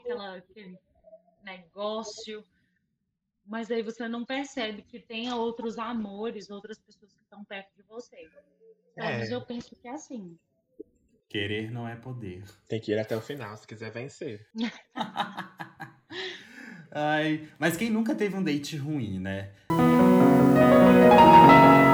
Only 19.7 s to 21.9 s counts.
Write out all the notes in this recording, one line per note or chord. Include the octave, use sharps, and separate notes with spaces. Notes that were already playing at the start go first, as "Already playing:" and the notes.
Already playing: E3 B5
B3
F#3
C#3
C#3
D#5
B3
C#5
F#3 B4
A#3 D#5
G#5
A#5
E3
A#5
C#3
E5
C#3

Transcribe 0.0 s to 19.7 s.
aquela, aquele negócio, mas aí você não percebe que tem outros amores, outras pessoas que estão perto de você. Pelo É. eu penso que é assim. Querer não é poder. Tem que ir até o final se quiser vencer. Ai, mas quem nunca teve um date ruim, né?